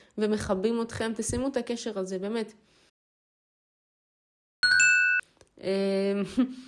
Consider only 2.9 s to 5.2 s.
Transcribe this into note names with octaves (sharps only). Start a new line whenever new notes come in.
F#6
G6
E7